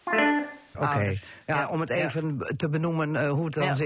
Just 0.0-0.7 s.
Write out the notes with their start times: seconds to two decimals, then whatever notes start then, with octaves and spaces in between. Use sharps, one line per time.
0.07 F4
0.13 A3
0.18 D4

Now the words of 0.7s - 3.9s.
Oké. Ja, Ja, om het ja. even te benoemen hoe het dan Ja, zit.